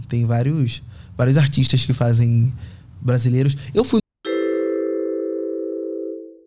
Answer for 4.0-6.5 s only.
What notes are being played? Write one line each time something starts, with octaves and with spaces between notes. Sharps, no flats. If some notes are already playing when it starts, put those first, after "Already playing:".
E4 G4 A4 B4 C5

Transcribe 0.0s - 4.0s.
tem vários, vários artistas que fazem brasileiros. Eu fui